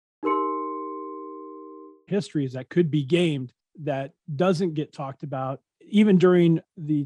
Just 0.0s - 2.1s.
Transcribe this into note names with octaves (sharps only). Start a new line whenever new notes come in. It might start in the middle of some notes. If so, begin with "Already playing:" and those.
D#4 G4 A#4 C6 C#7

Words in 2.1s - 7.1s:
histories that could be gamed that doesn't get talked about even during the